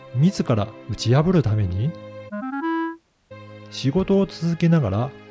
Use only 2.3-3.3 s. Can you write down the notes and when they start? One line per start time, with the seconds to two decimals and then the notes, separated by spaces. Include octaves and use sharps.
2.32 G#3
2.42 C4
2.52 C#4
2.62 E4